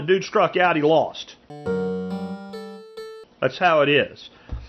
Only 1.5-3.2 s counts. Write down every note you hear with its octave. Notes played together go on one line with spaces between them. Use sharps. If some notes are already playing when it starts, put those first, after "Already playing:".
Already playing: D3
F#2 A#4
G3
A4
A4